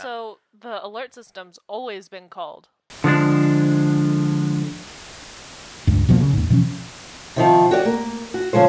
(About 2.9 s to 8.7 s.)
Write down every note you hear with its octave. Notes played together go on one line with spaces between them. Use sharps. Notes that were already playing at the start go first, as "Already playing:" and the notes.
D3 F3 G#3 D4
C#2 G2
B2 F3 G3 A#3
C#3
D#2 G#2
B2 E3 F3 C#4
C3 D#3 F3
F#4 G4 D5
A#3
F#4
C#3 F3 G#3 C5